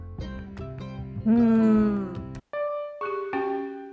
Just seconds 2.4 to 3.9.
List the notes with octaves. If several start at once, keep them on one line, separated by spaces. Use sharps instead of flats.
D5
G4 G#4 C#6 F#6
C#4 F#4 G4 G5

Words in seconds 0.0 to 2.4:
うん。